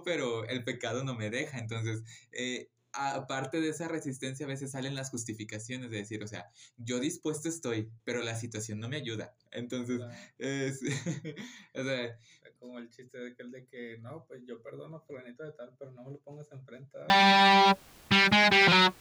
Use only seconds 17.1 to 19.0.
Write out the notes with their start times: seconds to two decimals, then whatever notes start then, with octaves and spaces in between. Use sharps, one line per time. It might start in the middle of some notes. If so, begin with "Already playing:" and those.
Already playing: G3
18.12 G3
18.32 G#3
18.52 G3
18.68 F3
18.71 F#3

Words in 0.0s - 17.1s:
pero el pecado no me deja. Entonces, eh, aparte de esa resistencia, a veces salen las justificaciones de decir, o sea, yo dispuesto estoy, pero la situación no me ayuda. Entonces, es, o sea, como el chiste de aquel de que, no, pues yo perdono a fulanito de tal, pero no me lo pongas enfrente.